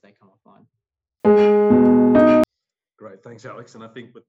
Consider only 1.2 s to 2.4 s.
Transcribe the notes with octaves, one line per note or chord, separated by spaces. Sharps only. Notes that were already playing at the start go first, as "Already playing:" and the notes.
G#3
B2
D#4